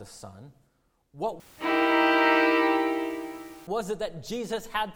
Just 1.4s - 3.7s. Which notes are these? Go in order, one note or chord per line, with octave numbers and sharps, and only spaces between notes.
D#4 E4 G4 A#4